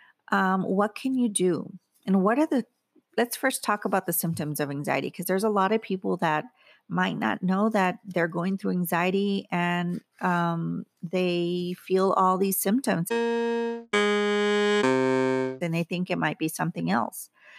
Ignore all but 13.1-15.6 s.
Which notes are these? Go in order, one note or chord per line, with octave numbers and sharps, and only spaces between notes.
A#3
G#3
C3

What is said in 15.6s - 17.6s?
and they think it might be something else.